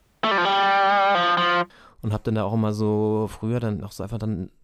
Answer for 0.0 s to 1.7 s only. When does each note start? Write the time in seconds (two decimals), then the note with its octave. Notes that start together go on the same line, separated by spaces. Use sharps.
0.24 A3
0.31 G3
0.38 F3
0.45 G3
1.15 F3
1.37 F3